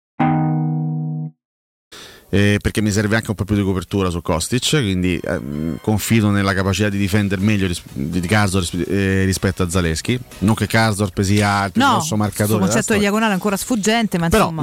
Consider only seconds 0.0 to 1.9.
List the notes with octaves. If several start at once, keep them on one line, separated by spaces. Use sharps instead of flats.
D#3 B3 D#4 G5 C6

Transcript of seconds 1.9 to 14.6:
Eh, perché mi serve anche un po' più di copertura su Kostic, quindi ehm, confido nella capacità di difendere meglio ris- di Karsdorp eh, rispetto a Zaleschi. Non che Karsdorp sia il più No, grosso marcatore. della concetto di diagonale è ancora sfuggente, ma Però insomma.